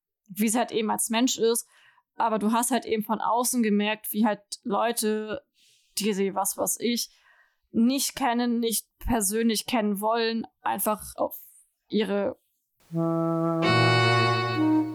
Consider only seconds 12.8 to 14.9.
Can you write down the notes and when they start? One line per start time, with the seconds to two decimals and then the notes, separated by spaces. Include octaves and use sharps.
12.91 E3
13.63 A#2 F#4
14.56 D#4